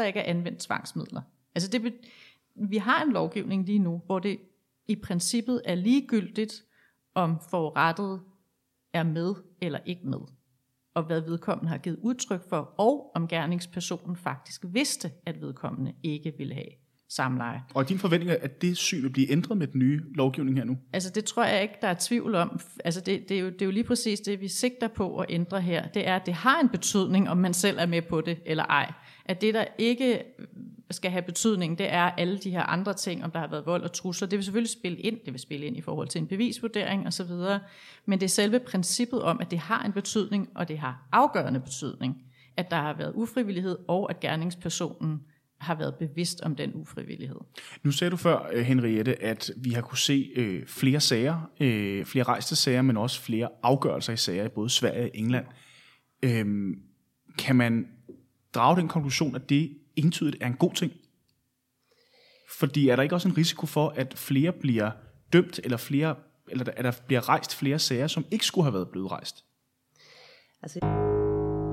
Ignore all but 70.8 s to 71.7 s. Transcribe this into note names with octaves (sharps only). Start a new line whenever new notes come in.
G#1